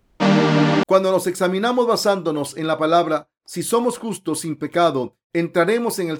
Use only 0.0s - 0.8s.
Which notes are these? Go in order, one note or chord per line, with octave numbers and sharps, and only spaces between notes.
D#3 G3 A#3 D4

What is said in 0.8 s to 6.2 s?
Cuando nos examinamos basándonos en la palabra, si somos justos sin pecado, entraremos en el